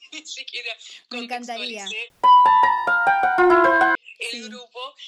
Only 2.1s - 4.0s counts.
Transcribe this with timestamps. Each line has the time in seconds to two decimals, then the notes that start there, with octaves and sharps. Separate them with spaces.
2.23 B5
2.45 A5
2.63 A#5
2.87 F5
3.07 G5
3.23 F#5
3.38 F4
3.50 E4
3.64 C5
3.81 F#5